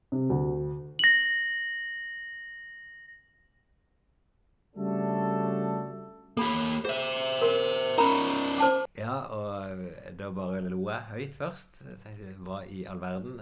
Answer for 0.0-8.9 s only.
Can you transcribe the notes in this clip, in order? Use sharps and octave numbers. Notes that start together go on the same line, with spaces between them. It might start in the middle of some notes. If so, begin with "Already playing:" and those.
C3
D2
A#6 F#7
C#3 G3 A3 D4 F#4 A4
A#3 G4 A4 B5
G#4 C5 E5
A#4 C6
C#4 D#4 A#4 A#5 B5
C5 A5 D6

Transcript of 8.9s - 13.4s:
Ja, og da bare lo jeg høyt først. Jeg tenkte, Hva i all verden